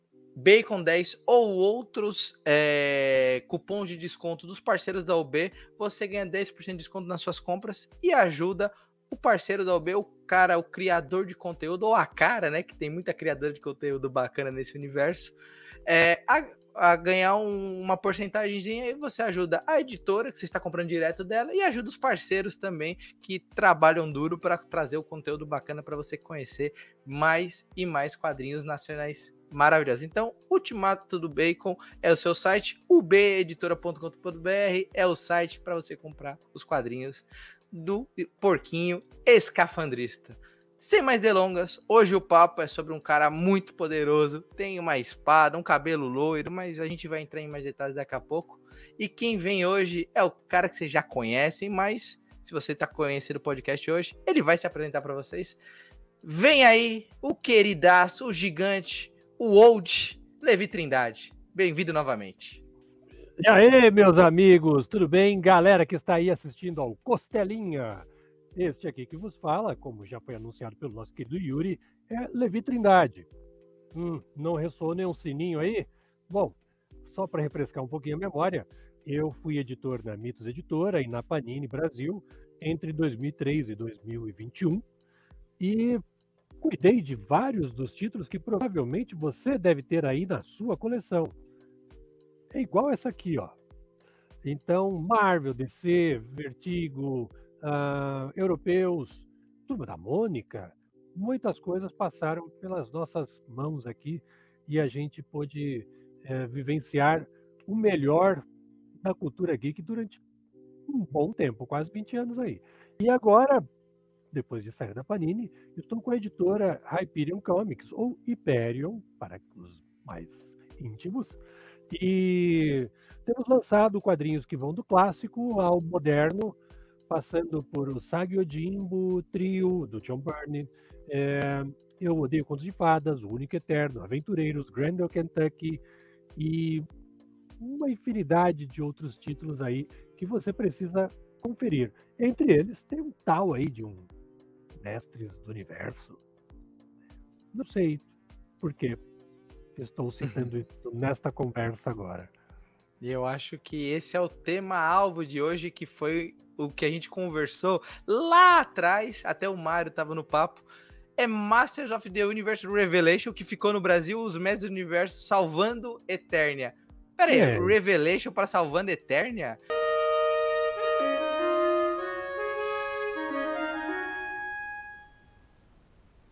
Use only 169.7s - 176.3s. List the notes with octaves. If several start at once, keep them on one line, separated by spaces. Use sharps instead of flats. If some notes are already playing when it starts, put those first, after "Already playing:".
Already playing: A#4 D#5
G#4
A#4 D#5
C#4
D#4
F4
F#4 C#5
G#4
G#4
D#4 C#5
C#4 D#5
D#4
D#4 F5
D#4 G#5
F#4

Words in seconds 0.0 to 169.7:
Bacon 10 ou outros é, cupons de desconto dos parceiros da UB, você ganha 10% de desconto nas suas compras e ajuda o parceiro da UB, o cara, o criador de conteúdo, ou a cara, né? Que tem muita criadora de conteúdo bacana nesse universo, é, a, a, ganhar um, uma porcentagem e você ajuda a editora, que você está comprando direto dela, e ajuda os parceiros também que trabalham duro para trazer o conteúdo bacana para você conhecer mais e mais quadrinhos nacionais maravilhosa. Então, Ultimato do Bacon é o seu site, ubeditora.com.br é o site para você comprar os quadrinhos do porquinho escafandrista. Sem mais delongas, hoje o papo é sobre um cara muito poderoso, tem uma espada, um cabelo loiro, mas a gente vai entrar em mais detalhes daqui a pouco. E quem vem hoje é o cara que vocês já conhecem, mas se você está conhecendo o podcast hoje, ele vai se apresentar para vocês. Vem aí o queridaço, o gigante, o Old Levi Trindade. Bem-vindo novamente. E aí, meus amigos, tudo bem? Galera que está aí assistindo ao Costelinha. Este aqui que vos fala, como já foi anunciado pelo nosso querido Yuri, é Levi Trindade. Hum, não ressoa nenhum sininho aí? Bom, só para refrescar um pouquinho a memória, eu fui editor na Mitos Editora e na Panini Brasil entre 2003 e 2021. E cuidei de vários dos títulos que provavelmente você deve ter aí na sua coleção. É igual essa aqui, ó. Então, Marvel, DC, Vertigo, uh, europeus, Turma da Mônica, muitas coisas passaram pelas nossas mãos aqui e a gente pôde é, vivenciar o melhor da cultura geek durante um bom tempo, quase 20 anos aí. E agora, depois de sair da Panini, estou com a editora Hyperion Comics, ou Hyperion, para os mais íntimos. E temos lançado quadrinhos que vão do clássico ao moderno, passando por o Sagi Ojimbo, Trio, do John Byrne, é, Eu Odeio Contos de Fadas, O Único Eterno, Aventureiros, Grandel Kentucky e uma infinidade de outros títulos aí que você precisa conferir. Entre eles tem um tal aí de um mestres do universo. Não sei por que estou citando isso nesta conversa agora. E eu acho que esse é o tema alvo de hoje, que foi o que a gente conversou lá atrás, até o Mário estava no papo. É Masters of the Universe Revelation, que ficou no Brasil, os Mestres do Universo salvando Eternia. Pera aí, é. Revelation para salvando Eternia?